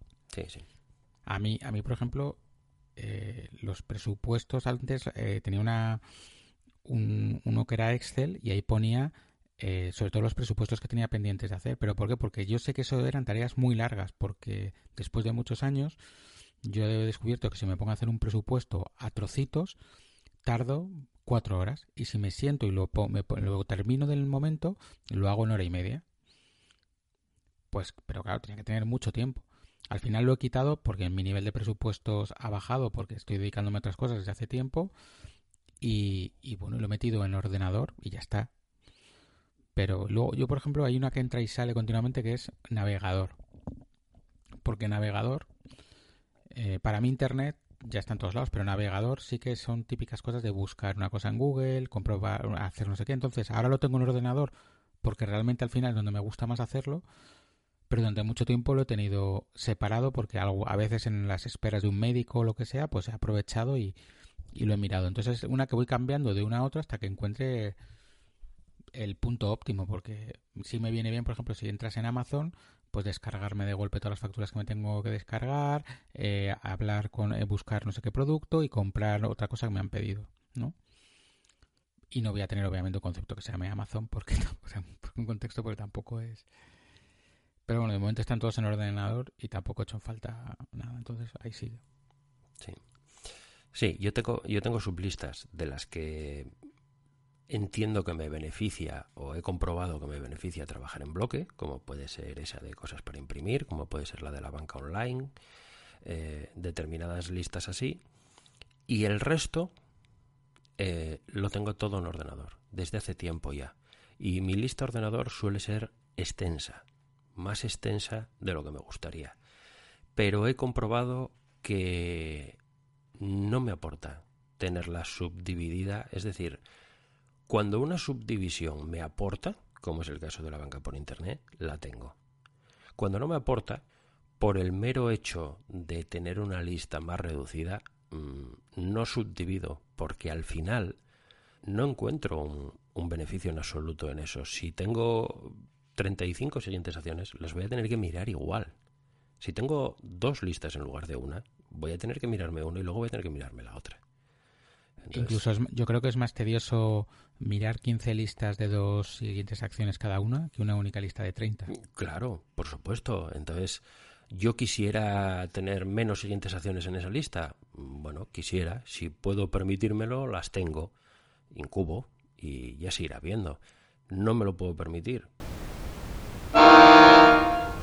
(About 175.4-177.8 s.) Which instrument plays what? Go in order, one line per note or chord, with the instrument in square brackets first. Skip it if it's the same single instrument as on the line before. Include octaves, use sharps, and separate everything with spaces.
[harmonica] D#3 E3 F5